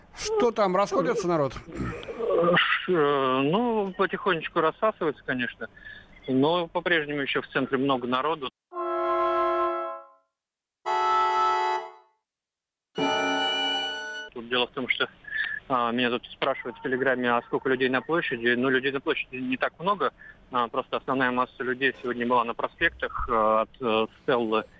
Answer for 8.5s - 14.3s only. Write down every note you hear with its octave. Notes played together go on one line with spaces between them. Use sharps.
C#4 F4 E5 C6
F#4 G#4 A4 E5 B5
F#2 A4 D#5 G5 F#6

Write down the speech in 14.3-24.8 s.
Тут дело в том, что а, меня тут спрашивают в Телеграме, а сколько людей на площади. Ну, людей на площади не так много. А, просто основная масса людей сегодня была на проспектах а, от а, Стеллы